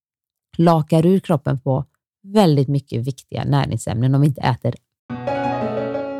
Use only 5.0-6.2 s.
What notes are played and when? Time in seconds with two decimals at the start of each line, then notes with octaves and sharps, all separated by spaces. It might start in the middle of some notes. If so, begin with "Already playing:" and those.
5.10 B2
5.27 C#4 G#5
5.35 F#5
5.44 B2 G#5
5.52 D#5
5.61 A3
5.77 C#4
5.94 C#4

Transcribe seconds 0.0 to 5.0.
lakar ur kroppen på väldigt mycket viktiga näringsämnen om vi inte äter